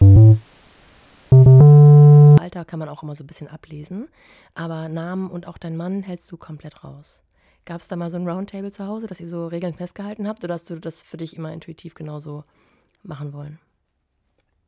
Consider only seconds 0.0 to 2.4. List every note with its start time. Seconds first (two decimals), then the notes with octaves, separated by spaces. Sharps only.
0.01 G2
0.16 A2
1.32 C3
1.46 C3
1.60 D3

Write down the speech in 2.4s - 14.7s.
Alter kann man auch immer so ein bisschen ablesen. Aber Namen und auch deinen Mann hältst du komplett raus. Gab es da mal so ein Roundtable zu Hause, dass ihr so Regeln festgehalten habt oder hast du das für dich immer intuitiv genauso machen wollen?